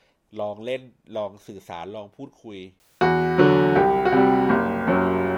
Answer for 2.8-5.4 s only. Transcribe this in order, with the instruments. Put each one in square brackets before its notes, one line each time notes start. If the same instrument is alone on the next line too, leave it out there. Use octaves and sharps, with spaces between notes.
[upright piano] E2 F#4
D3 F#3
C2 G4
F#4
C3 G3 G4
F#1
F#2 F#3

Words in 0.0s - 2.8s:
ลองเล่นลองสื่อสารลองพูดคุย